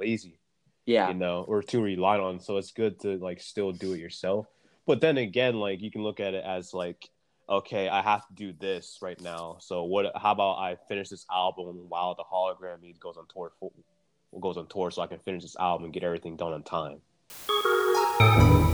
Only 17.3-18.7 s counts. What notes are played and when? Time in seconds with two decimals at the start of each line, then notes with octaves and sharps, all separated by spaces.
17.49 G#4 C#6
17.65 F#4 G#4 A#4
17.95 G#5 A#5 E6
18.20 A2 A4 G5 D#6 C#7
18.36 G1 E2 G2 D3 D#3 B5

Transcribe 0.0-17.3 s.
lazy. yeah, you know, or too relied on. So it's good to like still do it yourself. But then again, like you can look at it as like, okay, I have to do this right now. So what? How about I finish this album while the hologram me goes on tour for, goes on tour, so I can finish this album and get everything done on time.